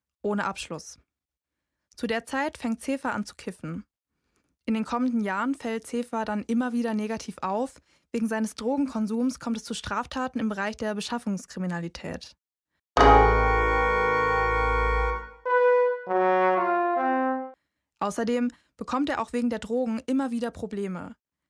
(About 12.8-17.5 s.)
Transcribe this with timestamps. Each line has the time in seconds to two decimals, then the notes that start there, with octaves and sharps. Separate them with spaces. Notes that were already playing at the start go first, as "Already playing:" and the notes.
12.97 A1 C#3 G#4 A#4 B4 G5 C#6
15.46 B4
16.07 F#3
16.57 F4
16.96 C4